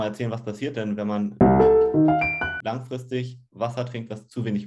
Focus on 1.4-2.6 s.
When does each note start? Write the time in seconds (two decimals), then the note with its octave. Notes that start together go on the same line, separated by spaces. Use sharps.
1.41 C2
1.60 A4
1.94 D#3
2.08 F5
2.21 D7
2.41 F#6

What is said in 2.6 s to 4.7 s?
langfristig Wasser trinkt, was zu wenig